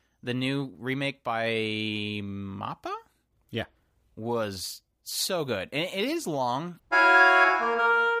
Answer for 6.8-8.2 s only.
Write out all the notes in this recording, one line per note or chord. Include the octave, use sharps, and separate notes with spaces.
E4 F#4 C#5 F5 G#5
A#3
A#4